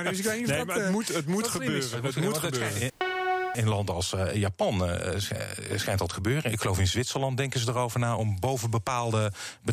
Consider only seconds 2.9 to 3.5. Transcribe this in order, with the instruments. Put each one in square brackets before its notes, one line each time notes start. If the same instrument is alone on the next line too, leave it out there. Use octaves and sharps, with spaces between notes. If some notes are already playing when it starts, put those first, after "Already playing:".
[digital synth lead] F#4